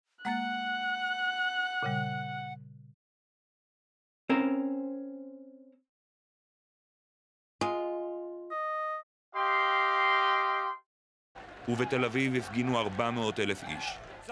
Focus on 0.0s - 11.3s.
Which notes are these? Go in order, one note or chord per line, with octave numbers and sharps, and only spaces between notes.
G#3 A#3 F#5 F#6 A6
A#2 C#3 G3
C4 C#4 A#4 C5
G#3 F4
D#5
G4 D#5 F5 G5 C6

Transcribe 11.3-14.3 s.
ובתל אביב הפגינו 400 אלף איש.